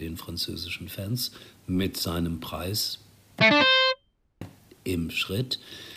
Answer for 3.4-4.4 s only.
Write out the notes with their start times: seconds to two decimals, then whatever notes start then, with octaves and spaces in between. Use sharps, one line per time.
3.41 A3
3.51 D4
3.61 C5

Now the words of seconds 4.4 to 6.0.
im Schritt.